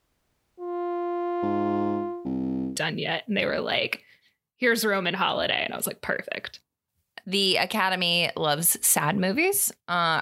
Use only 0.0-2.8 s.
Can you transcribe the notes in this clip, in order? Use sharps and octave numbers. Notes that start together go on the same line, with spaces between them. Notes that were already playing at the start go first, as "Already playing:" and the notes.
F4
G#2
C2